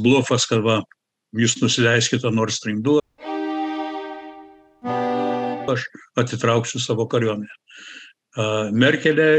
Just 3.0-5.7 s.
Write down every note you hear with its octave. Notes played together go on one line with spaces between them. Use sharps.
D#4 G4
B2 B3 D4 G4